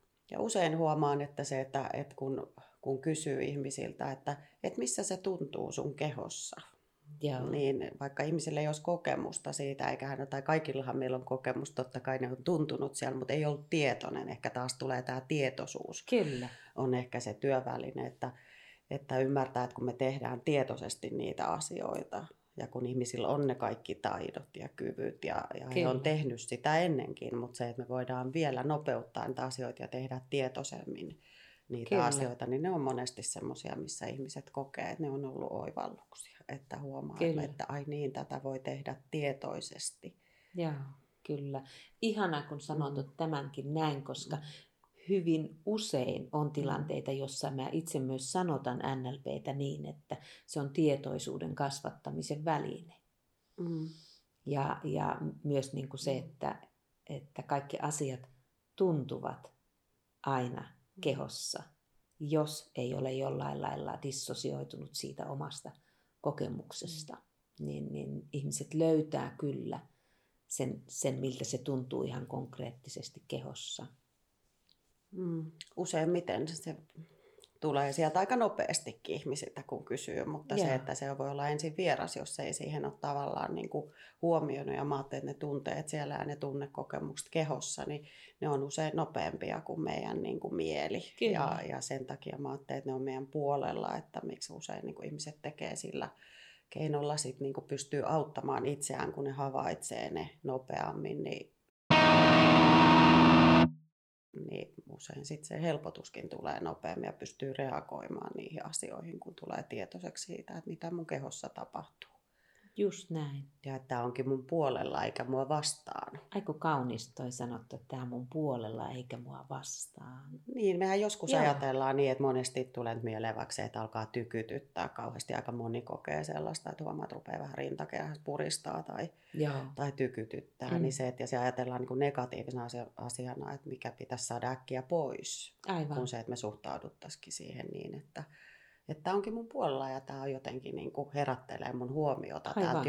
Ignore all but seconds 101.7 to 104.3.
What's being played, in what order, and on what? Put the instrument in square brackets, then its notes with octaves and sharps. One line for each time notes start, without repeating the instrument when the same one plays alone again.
[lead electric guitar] E2 D#4